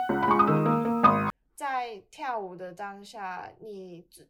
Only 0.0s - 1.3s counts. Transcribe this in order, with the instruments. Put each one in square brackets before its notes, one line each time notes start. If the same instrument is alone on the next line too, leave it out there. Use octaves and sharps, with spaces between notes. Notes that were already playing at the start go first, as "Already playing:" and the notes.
Already playing: [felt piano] F#5
C#2
B5
G#3 C#6
D#6
D#3 E6
A#3
A#3
G#1 D#6